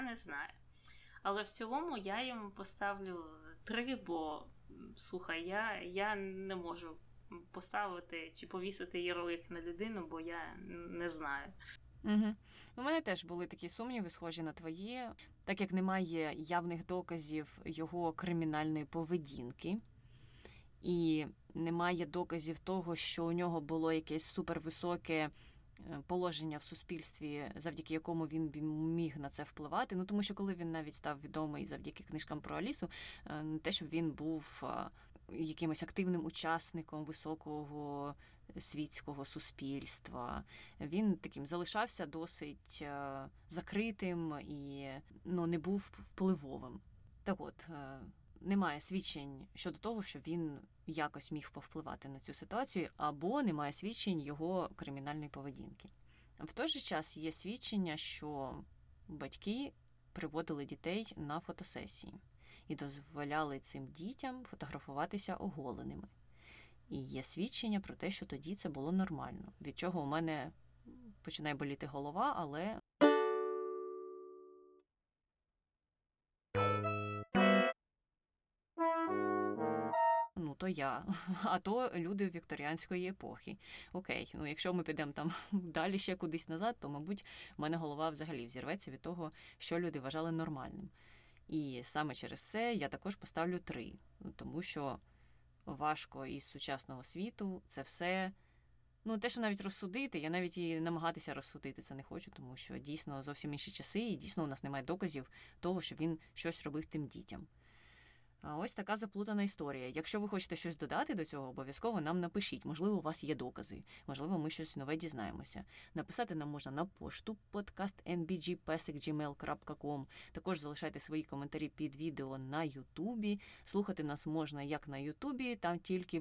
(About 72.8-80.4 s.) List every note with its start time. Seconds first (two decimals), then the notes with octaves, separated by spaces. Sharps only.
73.01 D4 F#4 A4
76.55 G#2 D3 A4 B4
76.83 E5
77.35 G3 A#3 B3 F#4 C5 E5
78.79 E4
79.08 G#2 F#4
79.56 A2 D#3 A#3
79.92 E5 F5 A#5